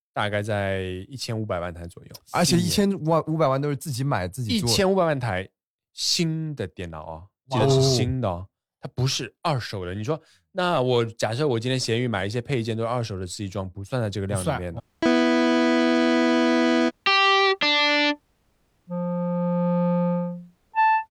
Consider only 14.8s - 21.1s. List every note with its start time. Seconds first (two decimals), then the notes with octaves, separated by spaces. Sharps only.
15.02 B3 E4
17.07 G4
17.62 D4
18.90 F3
20.76 A5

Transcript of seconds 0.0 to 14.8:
大概在一千五百万台左右，而且一千万五百万都是自己买自己一做，千五百万台新的电脑啊，记得是新的哦，它不是二手的。你说，那我假设我今天闲鱼买一些配件都是二手的，自己装不算在这个量里面的。